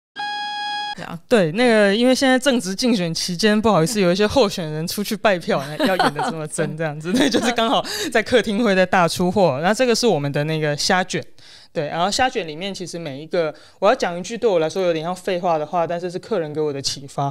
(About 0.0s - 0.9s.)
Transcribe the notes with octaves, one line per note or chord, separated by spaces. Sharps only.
G#5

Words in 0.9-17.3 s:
这样对，那个因为现在正值竞选期间，不好意思，有一些候选人出去拜票，要演的这么真，这样子， 那就是刚好在客厅会在大出货。那这个是我们的那个虾卷。对，然后虾卷里面其实每一个，我要讲一句对我来说有点像废话的话，但是是客人给我的启发。